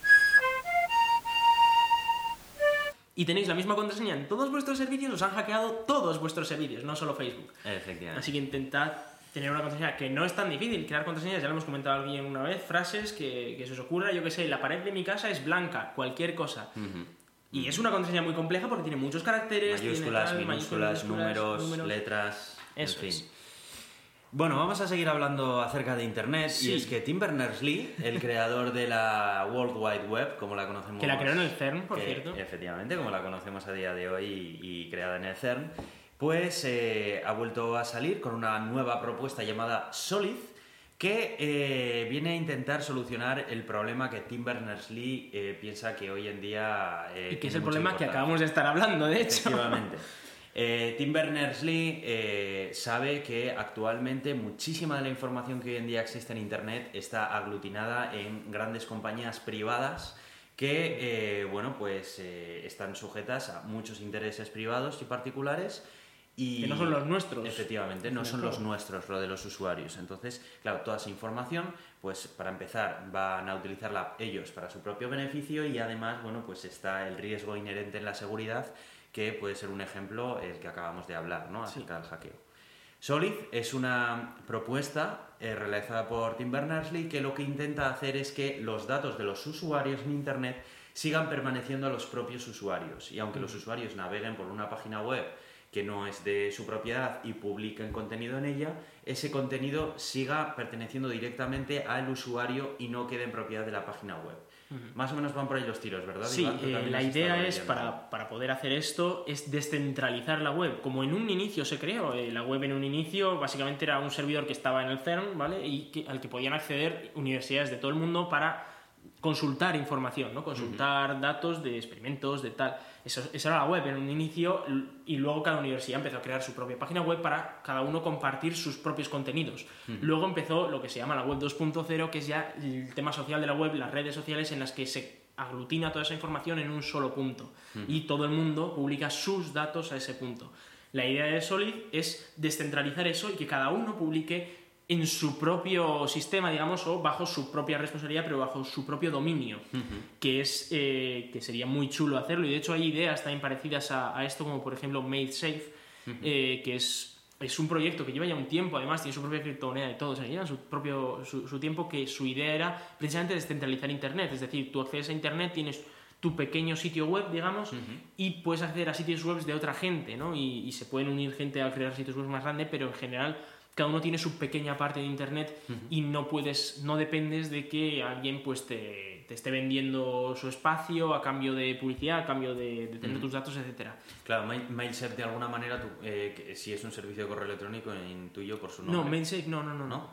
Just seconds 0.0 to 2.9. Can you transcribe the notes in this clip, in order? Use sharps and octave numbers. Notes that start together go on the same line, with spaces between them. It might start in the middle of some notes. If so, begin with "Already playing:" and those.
G#6
C5
F5
A#5
A#5
D5